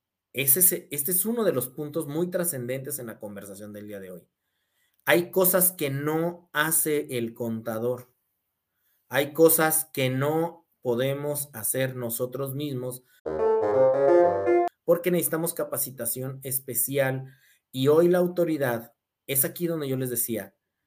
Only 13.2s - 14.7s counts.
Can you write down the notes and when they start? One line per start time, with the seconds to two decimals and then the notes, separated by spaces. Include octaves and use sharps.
13.26 D#2
13.39 A3
13.61 G#2
13.73 C3
13.93 C#3
14.07 F3
14.23 G2
14.46 F4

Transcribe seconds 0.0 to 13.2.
este es uno de los puntos muy trascendentes en la conversación del día de hoy. Hay cosas que no hace el contador. Hay cosas que no podemos hacer nosotros mismos